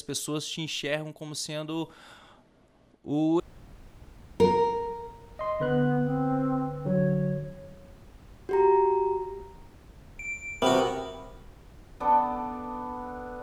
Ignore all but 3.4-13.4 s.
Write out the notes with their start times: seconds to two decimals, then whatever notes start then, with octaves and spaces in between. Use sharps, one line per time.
4.40 A#4
5.39 D#5 C6
5.60 D3 B3 B4 F#6
6.05 C4
6.85 D3 F#3 C#5
8.49 F#4 G4 A#5
10.19 D7
10.62 C3 B3 F#4 A#4
12.00 B3 D4 A4